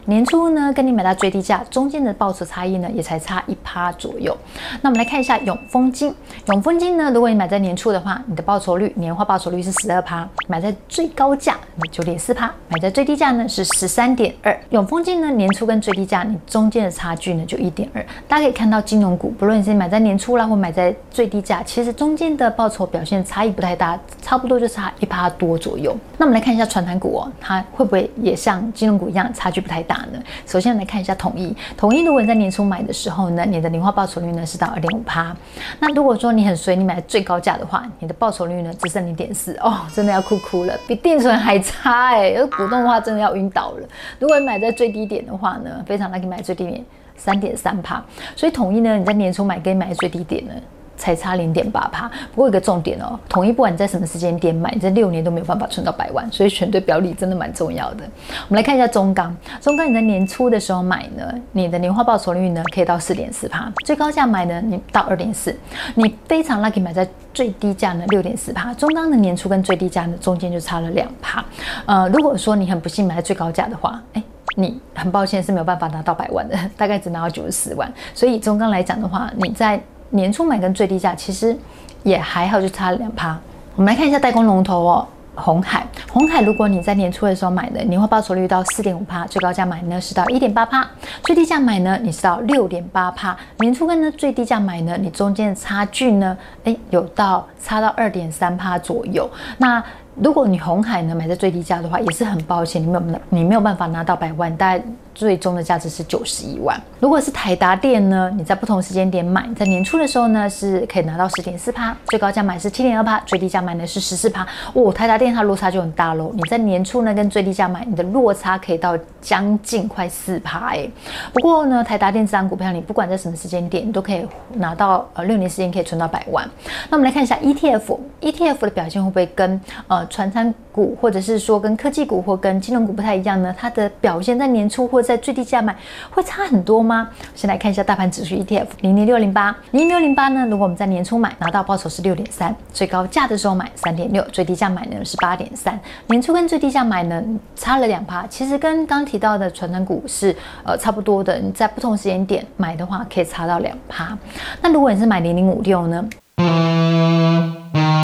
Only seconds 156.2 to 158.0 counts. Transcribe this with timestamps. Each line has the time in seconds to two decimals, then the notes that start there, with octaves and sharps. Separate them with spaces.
156.39 F3
156.47 E3
157.75 D#3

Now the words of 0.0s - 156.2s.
年初呢跟你买到最低价中间的报酬差异呢也才差一趴左右。那我们来看一下永丰金，永丰金呢，如果你买在年初的话，你的报酬率年化报酬率是十二趴，买在最高价九点四趴，买在最低价呢是十三点二。永丰金呢年初跟最低价你中间的差距呢就一点二。大家可以看到金融股，不论你是买在年初啦或买在最低价，其实中间的报酬表现差异不太大，差不多就差一趴多左右。那我们来看一下传产股哦，它会不会也像金融股一样差距不太大呢？首先来看一下统一，统一如果你在年初买的时候呢，你的年化报酬率呢是到二点五趴。那如果说你很随，你买最高价的话，你的报酬率呢只剩零点四哦，真的要哭哭了，比定存还差哎，要股东的话真的要晕倒了。如果你买在最低点的话呢，非常 lucky 买最低点 三点三趴，所以统一呢，你在年初买跟买最低点呢。才差零点八趴，不过一个重点哦，统一不管你在什么时间点买，你这六年都没有办法存到百万，所以选对标的真的蛮重要的。我们来看一下中钢，中钢你在年初的时候买呢，你的年化报酬率呢可以到四点四趴，最高价买呢你到二点四，你非常 lucky 买在最低价呢六点四趴，中钢的年初跟最低价呢中间就差了两帕。呃，如果说你很不幸买在最高价的话，哎，你很抱歉是没有办法拿到百万的， 大概只拿到九十四万。所以中钢来讲的话，你在年初买跟最低价其实也还好，就差两趴。我们来看一下代工龙头哦，红海。红海如果你在年初的时候买的，年化报酬率到四点五趴，最高价买呢是到一点八趴，最低价买呢你是到六点八趴。年初跟呢最低价买呢，你中间的差距呢，诶，有到差到二点三趴左右。那如果你红海能买在最低价的话，也是很抱歉，你没有你没有办法拿到百万，大概。最终的价值是九十一万。如果是台达电呢，你在不同时间点买，在年初的时候呢是可以拿到十点四趴，最高价买是七点二趴，最低价买呢是十四趴。哦，台达电它落差就很大喽。你在年初呢跟最低价买，你的落差可以到将近快四趴哎。不过呢，台达电这张股票，你不管在什么时间点，你都可以拿到呃六年时间可以存到百万。那我们来看一下 ETF，ETF 的表现会不会跟 呃传产股或者是说跟科技股或跟金融股不太一样呢？它的表现在年初或在最低价买会差很多吗？先来看一下大盘指数 ETF 零零六零八零零六零八呢？如果我们在年初买拿到报酬是六点三，最高价的时候买三点六，最低价买呢是八点三。年初跟最低价买呢差了两趴，其实跟刚提到的传产股是呃差不多的。你在不同时间点买的话，可以差到两趴。那如果你是买零零五六呢？